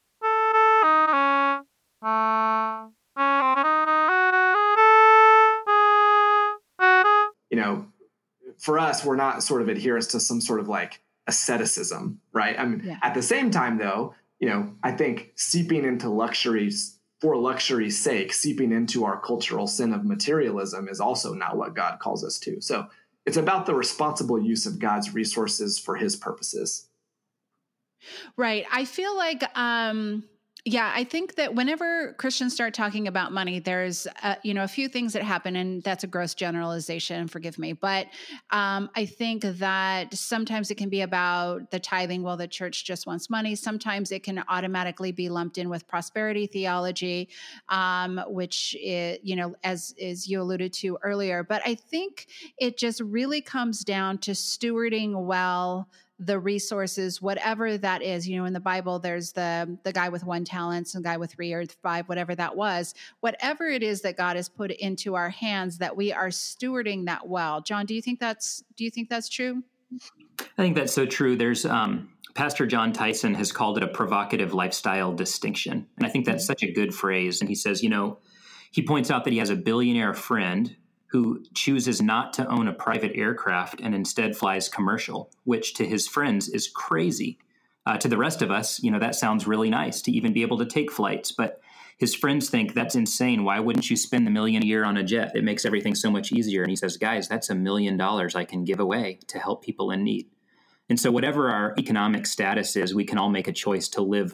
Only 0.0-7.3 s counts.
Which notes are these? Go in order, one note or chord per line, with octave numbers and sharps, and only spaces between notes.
A4
A4
D#4
D#4
C#4
A3
C#4
C4
C#4
D#4
D#4
F#4
F#4
G#4
A4
G#4
F#4
G#4